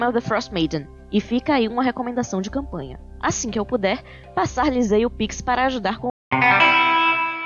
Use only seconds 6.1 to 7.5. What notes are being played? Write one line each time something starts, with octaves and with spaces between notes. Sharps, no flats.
C3
B3
G3
E4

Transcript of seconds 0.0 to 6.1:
of the Frost Maiden, e fica aí uma recomendação de campanha. Assim que eu puder, passar-lhes o Pix para ajudar com